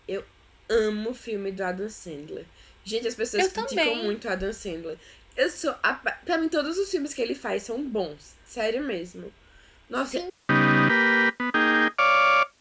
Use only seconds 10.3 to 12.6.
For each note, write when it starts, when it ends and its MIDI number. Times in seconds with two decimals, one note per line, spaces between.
10.49 10.88 49
10.49 10.88 55
10.49 10.88 59
10.49 10.88 63
10.90 11.29 58
10.90 11.29 67
10.90 11.29 71
11.40 11.50 59
11.54 11.88 58
11.54 11.88 63
11.54 11.88 68
11.54 11.88 79
11.99 12.43 73
11.99 12.43 74
11.99 12.43 77
11.99 12.43 86